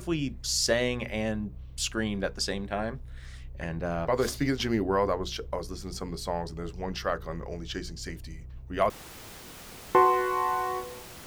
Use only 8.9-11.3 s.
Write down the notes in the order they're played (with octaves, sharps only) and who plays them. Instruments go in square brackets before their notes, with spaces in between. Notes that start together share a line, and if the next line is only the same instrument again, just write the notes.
[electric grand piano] F#4 B4 A5 C6